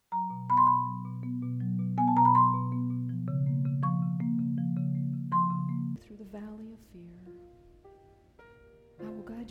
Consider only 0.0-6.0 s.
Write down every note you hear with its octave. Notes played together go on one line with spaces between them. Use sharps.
F#3 A#5
B2
B3 B5
C6
B2 B5
F#3
B2
B3
B2
F#3
B2
B3 G#5
A5
B2 A#5
B5
F#3 C6
B2
B3
B2
F3
C#3
A#3
C#3
F3 C#6
C#3
A#3
C#3
F3
C#3
A#3
C#3
F3 C6
C#3
A#3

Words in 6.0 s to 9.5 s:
through the valley of fear. I will guide